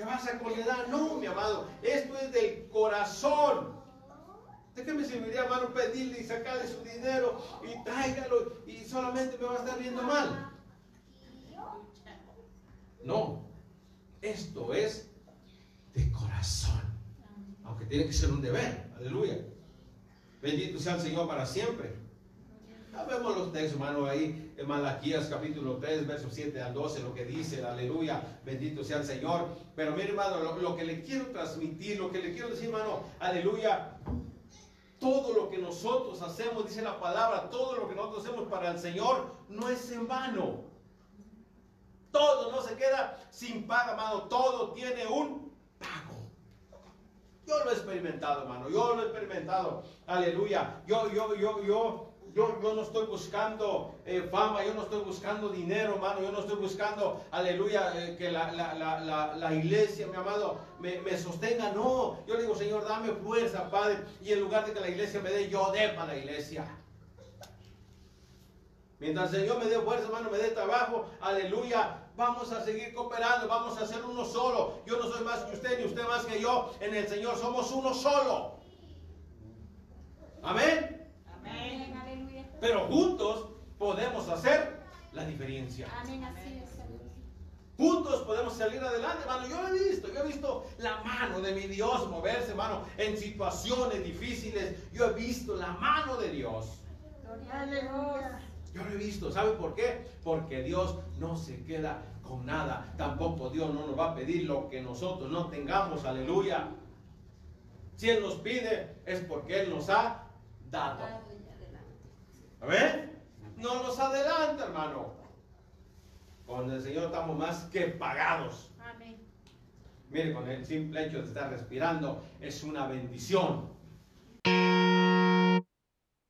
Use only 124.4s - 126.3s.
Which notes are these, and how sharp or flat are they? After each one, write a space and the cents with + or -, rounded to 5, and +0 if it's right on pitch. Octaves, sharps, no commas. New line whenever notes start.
F#3 -35 A#4 +0